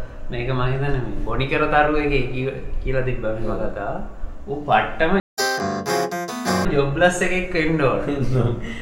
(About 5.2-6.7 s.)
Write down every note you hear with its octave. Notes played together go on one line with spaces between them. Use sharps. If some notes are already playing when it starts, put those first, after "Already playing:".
C4 G4 A4 D#5 G5
D2 G2
C#3 E3 F3 C4 F#4
F3
A3 B3
F#2 A#2 D#3 C4 D4 F#4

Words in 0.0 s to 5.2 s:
මේක මම හිතන්නේ මේ බොනිකර තරු එකේ කිය- කියලා තිබ්බා මේ කතා. ඌ පට්ටම